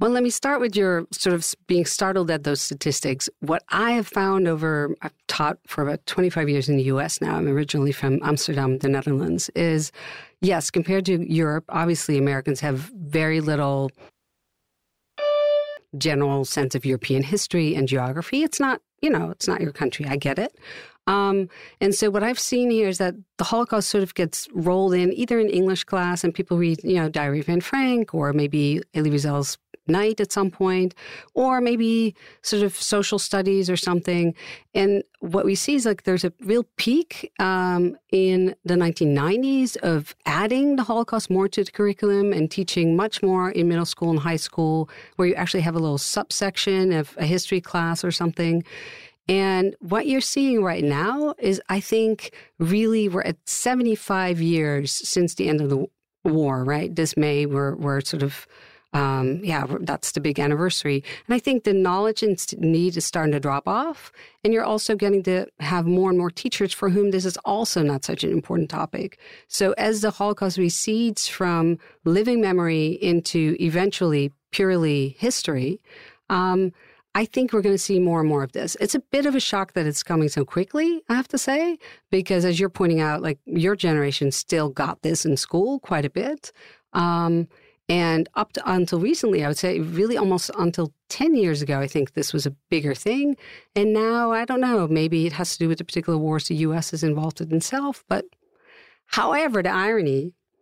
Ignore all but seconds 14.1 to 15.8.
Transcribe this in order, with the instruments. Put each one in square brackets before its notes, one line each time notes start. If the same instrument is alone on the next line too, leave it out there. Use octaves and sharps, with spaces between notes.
[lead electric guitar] D5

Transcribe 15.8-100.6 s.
general sense of European history and geography. It's not, you know, it's not your country. I get it. Um, and so what I've seen here is that the Holocaust sort of gets rolled in either in English class and people read, you know, Diary of Anne Frank or maybe Elie Wiesel's Night at some point, or maybe sort of social studies or something. And what we see is like there's a real peak um, in the 1990s of adding the Holocaust more to the curriculum and teaching much more in middle school and high school, where you actually have a little subsection of a history class or something. And what you're seeing right now is, I think, really we're at 75 years since the end of the war, right? This May, we're, we're sort of, um, yeah, that's the big anniversary. And I think the knowledge and need is starting to drop off. And you're also getting to have more and more teachers for whom this is also not such an important topic. So as the Holocaust recedes from living memory into eventually purely history, um, I think we're going to see more and more of this. It's a bit of a shock that it's coming so quickly, I have to say, because as you're pointing out, like your generation still got this in school quite a bit. Um, and up to until recently, I would say really almost until 10 years ago, I think this was a bigger thing. And now, I don't know, maybe it has to do with the particular wars the US is involved in itself. But however, the irony